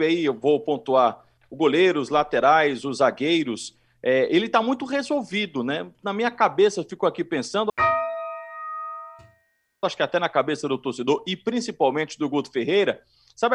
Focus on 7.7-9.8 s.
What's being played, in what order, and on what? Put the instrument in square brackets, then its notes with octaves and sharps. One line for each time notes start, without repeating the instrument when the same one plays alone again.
[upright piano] E5 A#5 D#6 A#6 D7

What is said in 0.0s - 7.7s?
aí eu vou pontuar o goleiro, os laterais, os zagueiros, é, ele está muito resolvido, né? Na minha cabeça, eu fico aqui pensando,